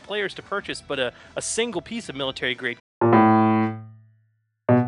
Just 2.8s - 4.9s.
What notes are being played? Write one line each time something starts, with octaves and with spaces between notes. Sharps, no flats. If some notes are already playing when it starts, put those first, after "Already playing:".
A#2
A2
B2